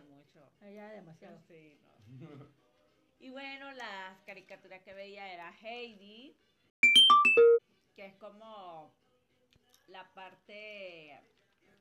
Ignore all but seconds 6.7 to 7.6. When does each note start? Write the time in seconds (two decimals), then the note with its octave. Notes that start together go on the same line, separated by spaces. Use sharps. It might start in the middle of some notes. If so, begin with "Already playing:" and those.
6.83 D7
6.96 G7
7.10 D6
7.25 E7
7.37 A#4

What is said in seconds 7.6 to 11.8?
que es como la parte